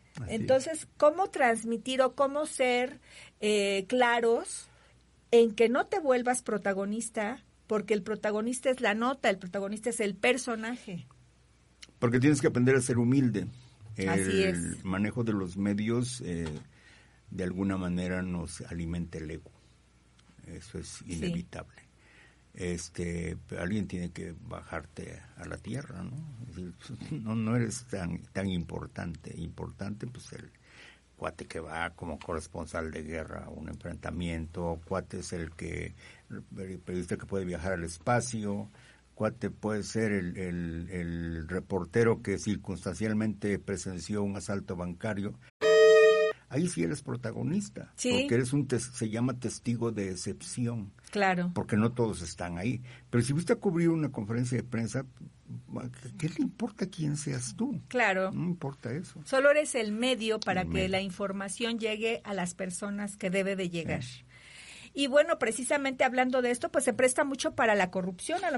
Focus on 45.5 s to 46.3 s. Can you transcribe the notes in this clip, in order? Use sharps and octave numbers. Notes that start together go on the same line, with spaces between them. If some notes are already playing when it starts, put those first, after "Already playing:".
A4 D#5